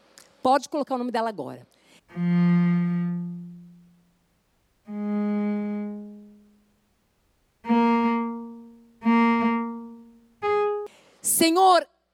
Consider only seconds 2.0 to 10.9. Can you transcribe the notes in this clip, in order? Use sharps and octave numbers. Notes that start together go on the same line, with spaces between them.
F3
G#3
A#3
A#3
G#4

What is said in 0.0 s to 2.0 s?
Pode colocar o nome dela agora.